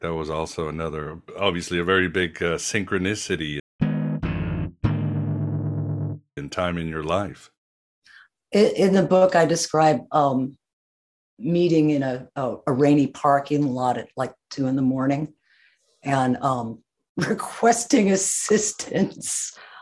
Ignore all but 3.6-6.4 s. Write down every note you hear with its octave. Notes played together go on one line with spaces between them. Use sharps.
D#3 G#3 B3
G#1 F2 G#2 D3
G#2 D3 D#3 A#3